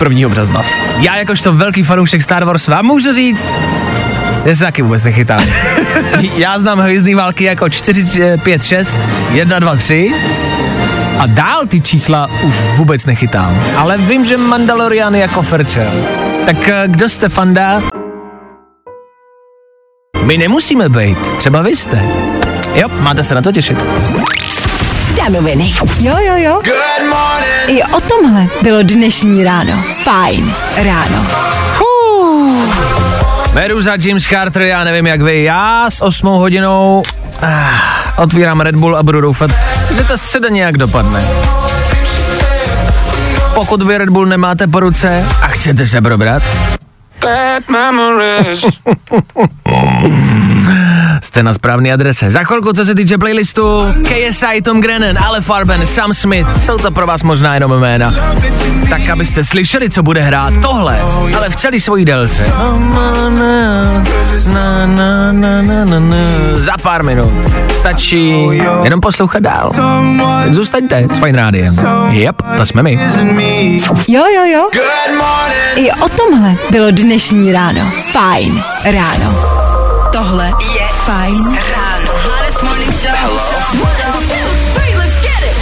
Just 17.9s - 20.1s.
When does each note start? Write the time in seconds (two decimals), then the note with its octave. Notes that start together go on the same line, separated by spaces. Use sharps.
17.92 C2 G#3 D#4 E6
18.87 B4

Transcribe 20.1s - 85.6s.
My nemusíme být. Třeba vy jste. Jo, máte se na to těšit. Danoviny. Jo, jo, jo. Good morning. I o tomhle bylo dnešní ráno. Fajn ráno. Meduza, James Carter, já nevím jak vy, já s 8 hodinou ah, otvírám Red Bull a budu doufat, že ta středa nějak dopadne. Pokud vy Red Bull nemáte po ruce a chcete se probrat, Bad memories. jste na správné adrese. Za chvilku, co se týče playlistu, KSI, Tom Grennan, Ale Farben, Sam Smith, jsou to pro vás možná jenom jména. Tak abyste slyšeli, co bude hrát tohle, ale v celé svojí délce. Za pár minut. Stačí jenom poslouchat dál. Tak zůstaňte s Fine Rádiem. Yep, to jsme my. Jo, jo, jo. I o tomhle bylo dnešní ráno. Fajn ráno. Tohle je Fajn ráno. Tři